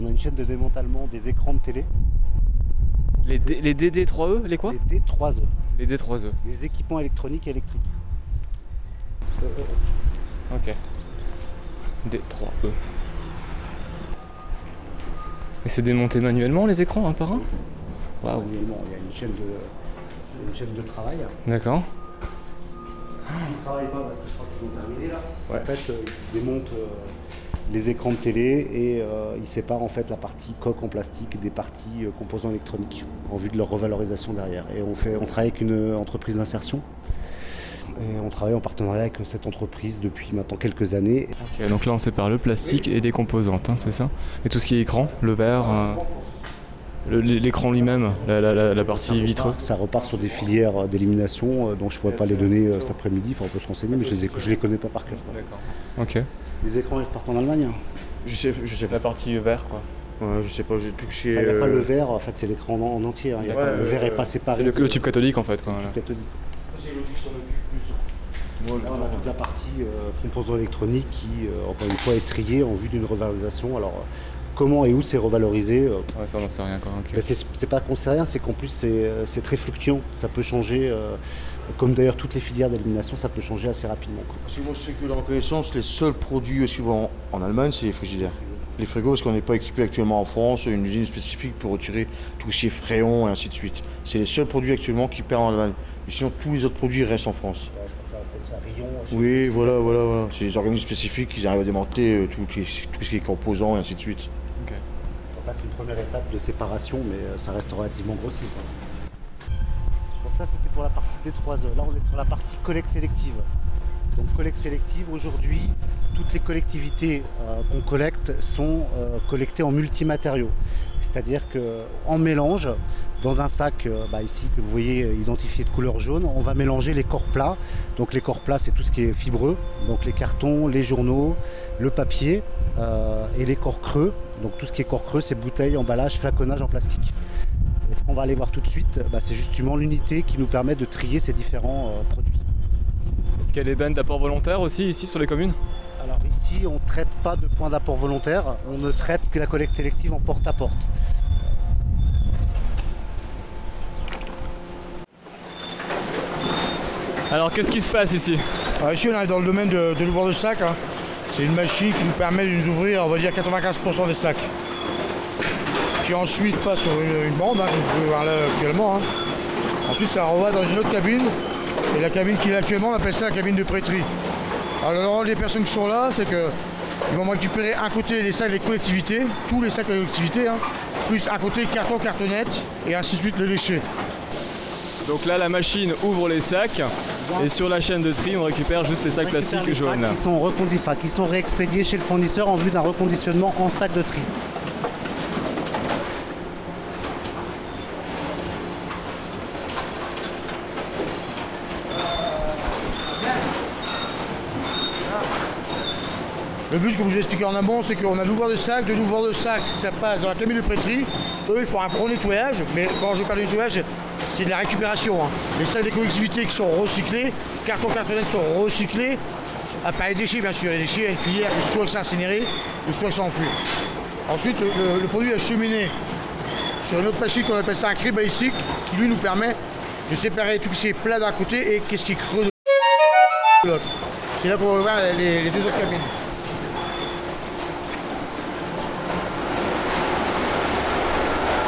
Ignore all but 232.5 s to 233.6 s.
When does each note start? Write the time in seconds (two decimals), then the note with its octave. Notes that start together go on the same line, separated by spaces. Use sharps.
232.67 C#5
232.81 A#5
232.98 D#5
233.12 F#5
233.30 E6
233.43 A5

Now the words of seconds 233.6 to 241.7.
l'autre. C'est là qu'on va voir les- les deux autres cabines.